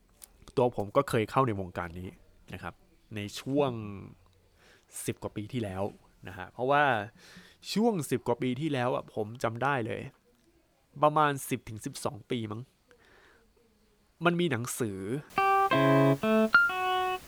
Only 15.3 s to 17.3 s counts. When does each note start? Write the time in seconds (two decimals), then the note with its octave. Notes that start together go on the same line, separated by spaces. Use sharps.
15.38 G4
15.71 C#3 E4 C5
16.23 A3
16.54 F6
16.69 F#4